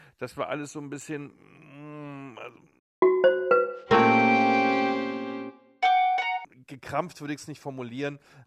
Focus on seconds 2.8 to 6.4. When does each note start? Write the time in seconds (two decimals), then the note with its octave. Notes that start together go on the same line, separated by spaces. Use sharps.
3.02 F#4
3.24 C5
3.51 B4
3.91 A#2 A3 A#3 C4 C#4 G4 C5 G5
5.83 F#5 G5 D6
6.18 F#5 A#5